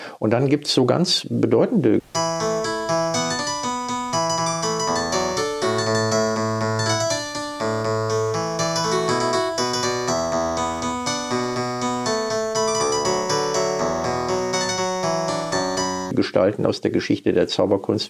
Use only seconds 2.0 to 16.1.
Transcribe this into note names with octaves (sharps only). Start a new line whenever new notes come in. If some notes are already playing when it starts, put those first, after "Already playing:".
E3 B5
A3
E4
E3
B3 F#5
A5
D4
B5
B3
B3
E3 B5
B5
E3
D6
A3 B5
B5
E2
A5
F#3 D5
D4 A4
A2 F#4
A5
A2
A5
A2 E5
A2
A2
A5
E4 F#5
E5
D4 D5
D4
A2
A2
A3
E3
E3 D5
B4
A3
F#4
B2 E4
E4
E4 F#4
B2 B4
B4
B2 D5
E2 E5
E2
B3
B3
D4 F#5
B2
B2
B3
A3 A5
A3
A3 B5
D6
B5
D2 D6
B5
F#3 B5
D3 B4
F#3 E5
E2
B2
F#3
F#3 F#5
A5
F#5
F#3
E3
D4
F#2 A5
F#2 B5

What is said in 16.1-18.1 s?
Gestalten aus der Geschichte der Zauberkunst,